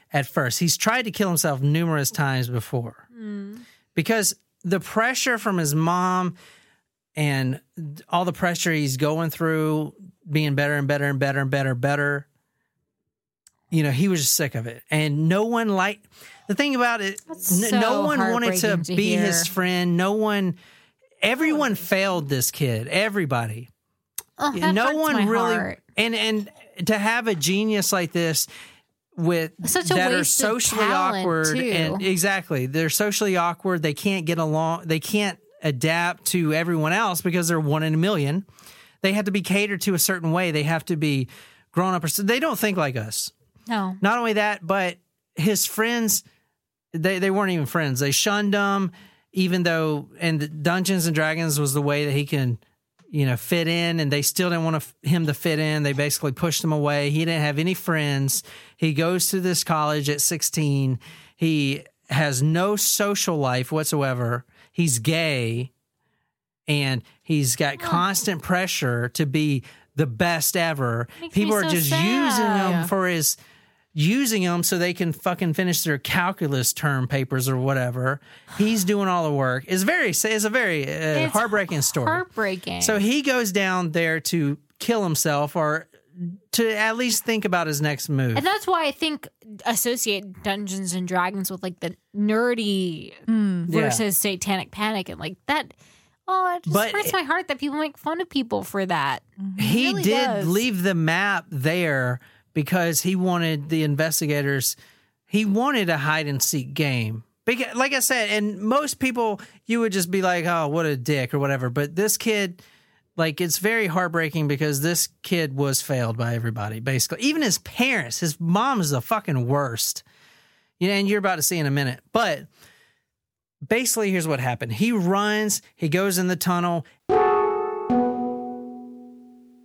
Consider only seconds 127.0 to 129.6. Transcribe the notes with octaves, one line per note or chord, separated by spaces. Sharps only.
F#4 G#4 A4
B3